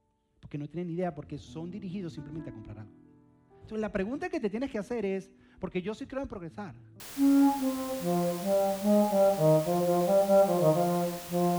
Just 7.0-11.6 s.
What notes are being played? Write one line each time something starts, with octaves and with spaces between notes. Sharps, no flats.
C#4
C4
F3
G3
G#3
G3
D#3
F3
F3
G3
G3
F3
D#3
F3
F3